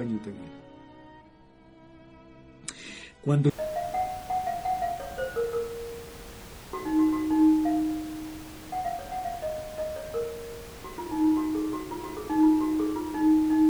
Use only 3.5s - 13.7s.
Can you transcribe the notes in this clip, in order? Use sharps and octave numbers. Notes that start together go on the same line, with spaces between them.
D#5
F5
F#5
F#5
F5
F#5
F5
C#5
C5
A#4
A#4
F#4
D#4
F#4
F#4
D#4
F5
F#5
F5
C#5
F#5
F5
D#5
D#5
C#5
A#4
F#4
F4
D#4
F4
F#4
G#4
F#4
F4
F#4
G#4
D#4
F4
F#4
G#4
F4
D#4
D#4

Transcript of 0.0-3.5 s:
años de. Cuando